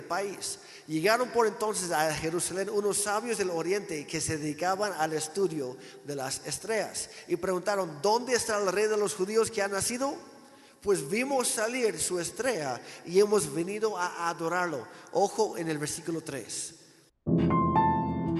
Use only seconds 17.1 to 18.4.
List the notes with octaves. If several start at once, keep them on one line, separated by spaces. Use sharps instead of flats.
F1 E2 C3 F3 G#3
C6
A5
E3